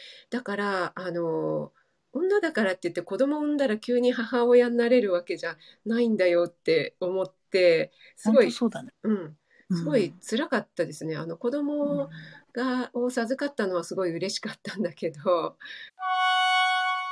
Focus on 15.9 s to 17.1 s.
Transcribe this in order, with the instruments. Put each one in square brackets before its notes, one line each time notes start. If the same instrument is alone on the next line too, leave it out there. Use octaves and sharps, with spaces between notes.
[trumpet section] F#5 C#6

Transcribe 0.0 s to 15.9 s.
だからあの女だからって言って子供産んだら急に母親になれるわけじゃないんだよって思ってすごいそうだね。うん、すごい辛かったですね。あの子供が、を授かったのはすごい嬉しかったんだけど、